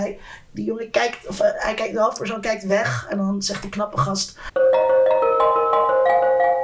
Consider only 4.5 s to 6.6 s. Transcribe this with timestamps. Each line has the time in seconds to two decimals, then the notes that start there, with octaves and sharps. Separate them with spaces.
4.56 C5
4.73 D#5 A#5
4.89 C5
5.06 D#5 A#5
5.22 A#4
5.40 D#5 G#5 C6
5.56 A#4
5.73 D#5 G#5 C6
5.89 C5
6.05 F5 G#5
6.22 C5
6.40 F5 G#5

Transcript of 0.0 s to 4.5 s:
hij, die jongen kijkt, of hij kijkt, de hoofdpersoon kijkt weg. En dan zegt die knappe gast: